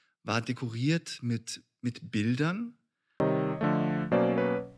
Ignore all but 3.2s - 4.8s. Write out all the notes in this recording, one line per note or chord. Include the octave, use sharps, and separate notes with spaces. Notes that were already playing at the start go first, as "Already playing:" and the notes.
Already playing: C3 D#3 G3 C#5 D#5
D3 F3 A3
B2 F#3 A#3 C#4 C5 D5
B4 C#5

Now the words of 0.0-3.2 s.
war dekoriert mit, mit Bildern